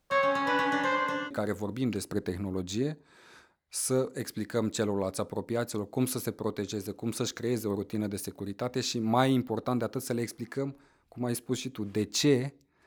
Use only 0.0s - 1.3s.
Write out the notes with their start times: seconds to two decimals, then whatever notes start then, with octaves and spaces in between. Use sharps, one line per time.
0.11 C4 C#5
0.23 C#4
0.35 C#4
0.46 D4 B4
0.59 C#4
0.72 D4
0.83 D4 C5
1.08 D4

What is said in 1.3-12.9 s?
care vorbim despre tehnologie, să explicăm celorlalți apropiaților cum să se protejeze, cum să-și creeze o rutină de securitate și mai important de atât să le explicăm, cum ai spus și tu, de ce